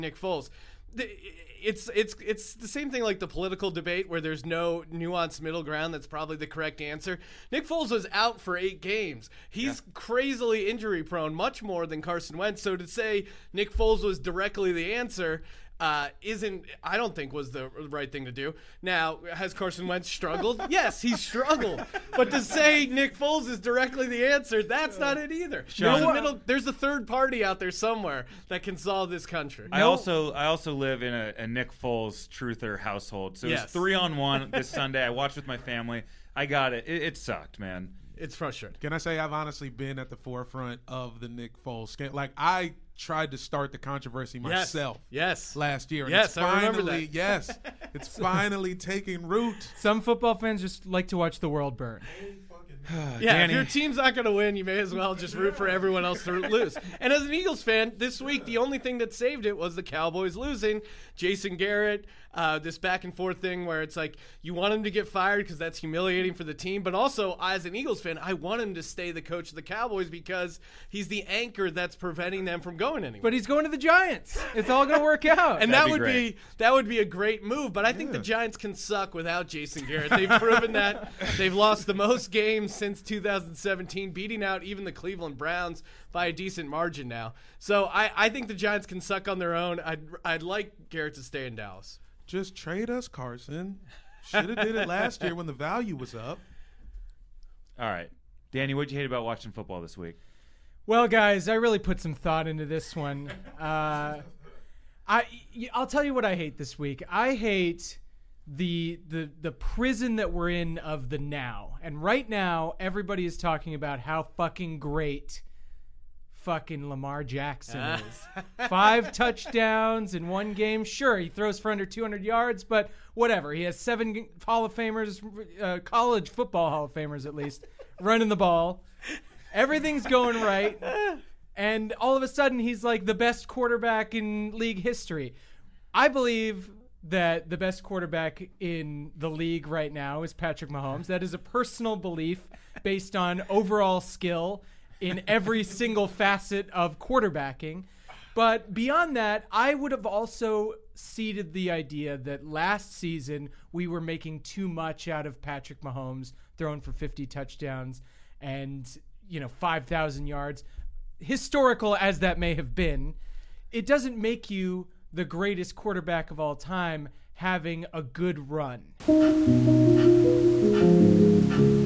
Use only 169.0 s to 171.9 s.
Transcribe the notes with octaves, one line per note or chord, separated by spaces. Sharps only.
D#4
D#4
B2
D#4
F4
F4
B4
F4
G#3
F3
G#2
G#3
C#3
C#2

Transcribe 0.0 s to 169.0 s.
Nick Foles. The- it's it's it's the same thing like the political debate where there's no nuanced middle ground that's probably the correct answer. Nick Foles was out for 8 games. He's crazily injury prone much more than Carson Wentz. So to say Nick Foles was directly the answer uh, isn't I don't think was the right thing to do. Now, has Carson Wentz struggled? yes, he's struggled. But to say Nick Foles is directly the answer, that's not it either. There's a middle there's a third party out there somewhere that can solve this country. I also I also live in a, a Nick Foles truther household, so it Yes. was three on one this Sunday. I watched with my family. I got it. It, it sucked, man. It's frustrating. Can I say I've honestly been at the forefront of the Nick Foles scandal? Like I tried to start the controversy myself Yes. last year. and Yes, it's I remember finally, that. Yes, it's finally taking root. Some football fans just like to watch the world burn. Yeah, Danny. if your team's not going to win, you may as well just root for everyone else to lose. And as an Eagles fan, this week the only thing that saved it was the Cowboys losing. Jason Garrett, uh, this back and forth thing where it's like you want him to get fired because that's humiliating for the team, but also as an Eagles fan, I want him to stay the coach of the Cowboys because he's the anchor that's preventing them from going anywhere. But he's going to the Giants. It's all going to work out. and That'd that be would great. be that would be a great move. But I think the Giants can suck without Jason Garrett. They've proven that. They've lost the most games since 2017, beating out even the Cleveland Browns by a decent margin now. So I, I think the Giants can suck on their own. I'd I'd like Garrett to stay in Dallas. Just trade us, Carson. Should have did it last year when the value was up. All right, Danny, what'd you hate about watching football this week? Well, guys, I really put some thought into this one. Uh, I I'll tell you what I hate this week. I hate the the the prison that we're in of the now. And right now, everybody is talking about how fucking great fucking Lamar Jackson is. Five touchdowns in one game. Sure, he throws for under 200 yards, but whatever. He has seven Hall of Famers, uh, college football Hall of Famers at least, running the ball. Everything's going right. And all of a sudden, he's like the best quarterback in league history. I believe that the best quarterback in the league right now is Patrick Mahomes. That is a personal belief based on overall skill in every single facet of quarterbacking. But beyond that, I would have also seeded the idea that last season we were making too much out of Patrick Mahomes throwing for 50 touchdowns and, you know, 5,000 yards. Historical as that may have been, it doesn't make you the greatest quarterback of all time having a good run.